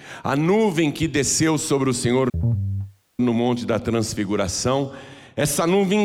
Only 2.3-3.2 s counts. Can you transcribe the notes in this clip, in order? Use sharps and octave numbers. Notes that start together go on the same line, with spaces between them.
E2
A#2
G2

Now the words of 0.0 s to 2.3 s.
a nuvem que desceu sobre o Senhor